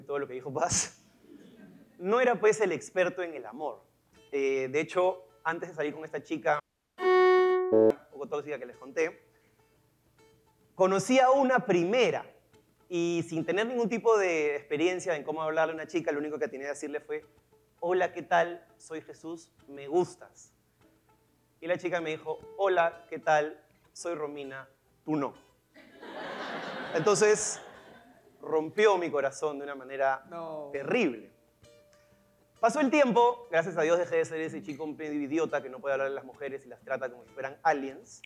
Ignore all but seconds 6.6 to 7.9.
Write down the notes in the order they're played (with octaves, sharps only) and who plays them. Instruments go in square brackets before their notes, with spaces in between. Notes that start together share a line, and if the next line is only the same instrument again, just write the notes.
[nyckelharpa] F#4
[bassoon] A2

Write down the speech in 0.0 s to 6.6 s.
de todo lo que dijo Paz, no era pues el experto en el amor. Eh, de hecho, antes de salir con esta chica,